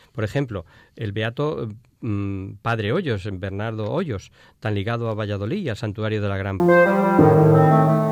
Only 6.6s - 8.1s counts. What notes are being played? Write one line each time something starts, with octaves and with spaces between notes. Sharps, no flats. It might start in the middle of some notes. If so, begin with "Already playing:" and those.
Already playing: F3
C5
G3
G3
A2 D#3
A2
C4
A3
A3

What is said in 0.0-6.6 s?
Por ejemplo, el beato mm, Padre Hoyos, Bernardo Hoyos, tan ligado a Valladolid y al santuario de la Gran